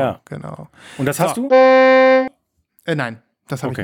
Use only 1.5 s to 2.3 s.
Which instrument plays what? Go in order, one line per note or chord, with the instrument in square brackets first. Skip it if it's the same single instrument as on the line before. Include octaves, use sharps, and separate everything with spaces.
[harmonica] C4